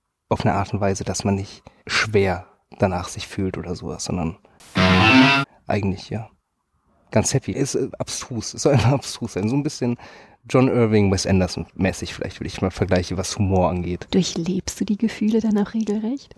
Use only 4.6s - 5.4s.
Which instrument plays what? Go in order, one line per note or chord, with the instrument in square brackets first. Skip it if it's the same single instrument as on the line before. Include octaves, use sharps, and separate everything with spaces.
[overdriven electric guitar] F#2
F#2
A2
C3
C#3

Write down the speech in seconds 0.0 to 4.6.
auf eine Art und Weise, dass man nicht schwer danach sich fühlt oder sowas, sondern